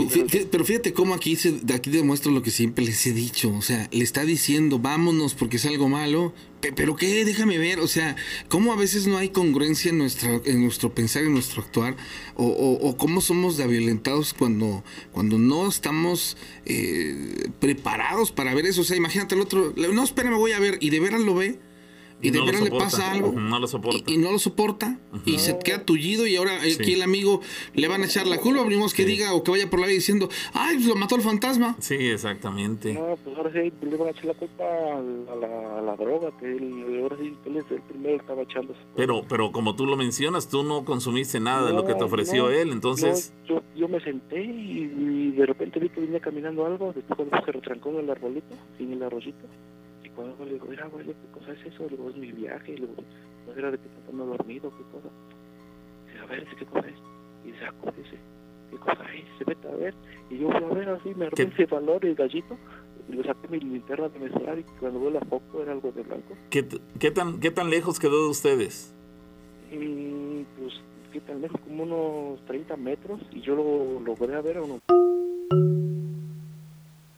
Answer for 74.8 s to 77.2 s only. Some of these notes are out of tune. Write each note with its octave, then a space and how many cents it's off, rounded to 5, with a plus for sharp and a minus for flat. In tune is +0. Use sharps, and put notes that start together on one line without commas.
F4 +25 F5 +0
D#3 +0 F#4 +0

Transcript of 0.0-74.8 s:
pero fíjate cómo aquí, se, aquí demuestra lo que siempre les he dicho. O sea, le está diciendo, vámonos porque es algo malo. Pero qué, déjame ver. O sea, cómo a veces no hay congruencia en, nuestra, en nuestro pensar, en nuestro actuar. O, o, cómo somos de violentados cuando, cuando no estamos eh, preparados para ver eso. O sea, imagínate el otro. No, espera, me voy a ver. Y de veras lo ve y de no le pasa algo no lo soporta. Y, no lo soporta y se queda tullido y ahora aquí el amigo le van a echar la culpa abrimos que diga o que vaya por la vida diciendo ay pues lo mató el fantasma sí exactamente. No pues ahora sí le van a echar la culpa a la, droga que él, ahora sí él es el primero que estaba echando pero pero como tú lo mencionas tú no consumiste nada de lo que te ofreció él entonces yo, yo me senté y, de repente vi que venía caminando algo después cuando se retrancó en el arbolito en el arroyito cuando le digo, mira, güey, ¿qué cosa es eso? Le digo, es mi viaje. Le digo, no era de que está todo dormido, ¿qué cosa? dice, a ver, ¿qué cosa es? Y dice, dice, ¿qué cosa es? Se mete a ver. Y yo fui a ver así, me armé ese valor, el gallito. Y le saqué mi linterna de celular y cuando veo la foto era algo de blanco. ¿Qué, qué, tan, ¿Qué tan lejos quedó de ustedes? Y, pues que tal vez como unos 30 metros y yo lo logré ver a unos